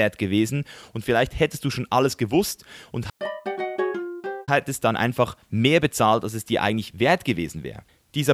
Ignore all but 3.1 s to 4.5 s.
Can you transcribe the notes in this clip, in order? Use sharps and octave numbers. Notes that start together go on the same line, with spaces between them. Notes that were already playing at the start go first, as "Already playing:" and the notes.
D5 D#5 B5
G4 D5 F#5
F#4 D#5 F#5
F#4 G#4 C#5 F#5
F4
G4 C5